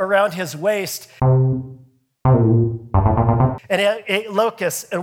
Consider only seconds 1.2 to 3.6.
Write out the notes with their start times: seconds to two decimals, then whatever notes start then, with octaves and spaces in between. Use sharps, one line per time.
1.22 C3
2.25 C3
2.34 A#2
2.42 A2
2.50 A#2
2.94 G2
3.06 A2
3.17 A#2
3.28 A#2
3.40 C3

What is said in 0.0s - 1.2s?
around his waist